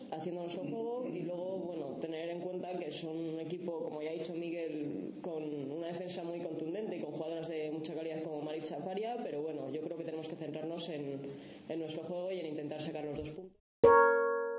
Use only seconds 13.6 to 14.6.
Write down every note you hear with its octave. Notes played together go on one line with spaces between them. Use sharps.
A#4 C#5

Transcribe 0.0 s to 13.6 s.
haciendo nuestro juego y luego, bueno, tener en cuenta que son un equipo, como ya ha dicho Miguel, con una defensa muy contundente y con jugadoras de mucha calidad como Maritza Faria, pero bueno, yo creo que tenemos que centrarnos en, en nuestro juego y en intentar sacar los dos puntos.